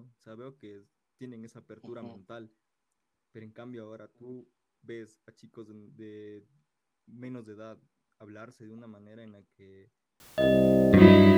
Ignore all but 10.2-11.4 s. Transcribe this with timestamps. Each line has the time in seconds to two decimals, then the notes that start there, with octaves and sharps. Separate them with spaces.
10.38 C2 D#5
10.94 G2 F#3 D#4 E4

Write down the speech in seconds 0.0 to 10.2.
O sea, veo que tienen esa apertura mental. Pero en cambio ahora tú ves a chicos de, menos de edad hablarse de una manera en la que